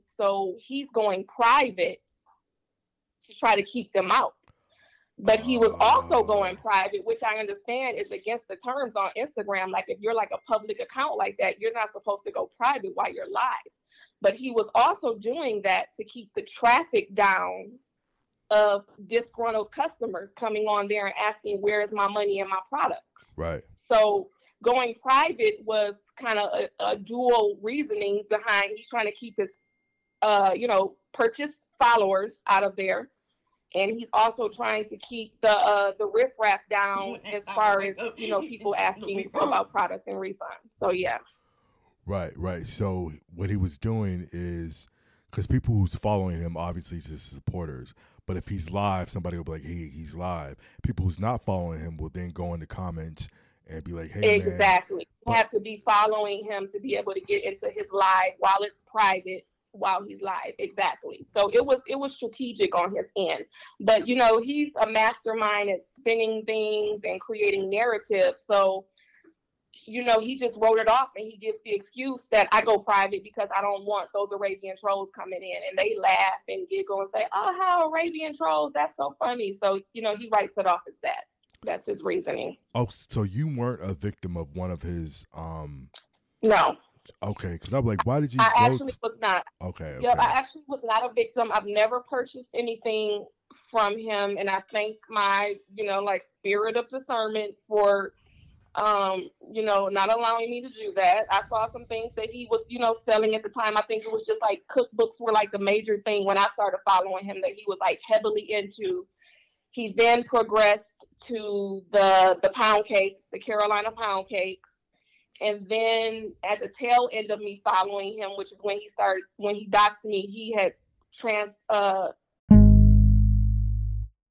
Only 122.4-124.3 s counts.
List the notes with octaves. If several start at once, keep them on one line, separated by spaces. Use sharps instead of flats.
G#1 G#3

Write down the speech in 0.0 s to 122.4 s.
So he's going private to try to keep them out. But he was also going private, which I understand is against the terms on Instagram. Like if you're like a public account like that, you're not supposed to go private while you're live. But he was also doing that to keep the traffic down of disgruntled customers coming on there and asking, Where's my money and my products? Right. So going private was kind of a, a dual reasoning behind he's trying to keep his, uh, you know, purchased followers out of there, and he's also trying to keep the uh, the riffraff down as far as you know people asking about products and refunds. So yeah, Right, right. So what he was doing is because people who's following him obviously is his supporters. But if he's live, somebody will be like, "Hey, he's live." People who's not following him will then go in the comments and be like, "Hey, man." exactly. You have to be following him to be able to get into his live while it's private while he's live. Exactly. So it was it was strategic on his end. But you know he's a mastermind at spinning things and creating narratives so you know he just wrote it off and he gives the excuse that i go private because i don't want those arabian trolls coming in. And they laugh and giggle and say oh how arabian trolls? That's so funny. So you know he writes it off as that. That's his reasoning. Oh, so you weren't a victim of one of his um no okay, cuz I'm like, why did you i actually t- was not Okay, okay. Yep, I actually was not a victim. I've never purchased anything from him, and I thank my, you know, like spirit of discernment for, um, you know, not allowing me to do that. I saw some things that he was, you know, selling at the time. I think it was just like cookbooks were like the major thing when I started following him that he was like heavily into. He then progressed to the the pound cakes, the Carolina pound cakes. And then at the tail end of me following him, which is when he started, when he doxed me, he had trans, uh,